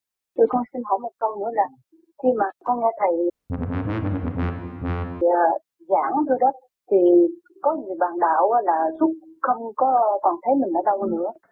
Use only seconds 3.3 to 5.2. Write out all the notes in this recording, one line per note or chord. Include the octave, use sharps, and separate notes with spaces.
F2
E2
F2
F#2
G#2
A2
G2
F#2
E2
F2
F2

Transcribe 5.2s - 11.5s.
uh, giảng thôi đó thì có nhiều bạn đạo là xúc không có còn thấy mình ở đâu nữa